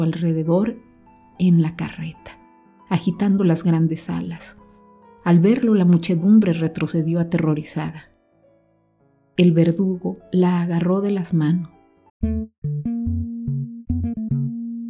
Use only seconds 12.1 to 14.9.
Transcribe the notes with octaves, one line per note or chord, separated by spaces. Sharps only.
D#2 A3
D3
A#3
F2
C#3
F2 B3
A#3
A3
C#3 A#3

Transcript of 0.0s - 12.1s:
alrededor en la carreta, agitando las grandes alas. Al verlo la muchedumbre retrocedió aterrorizada. El verdugo la agarró de las manos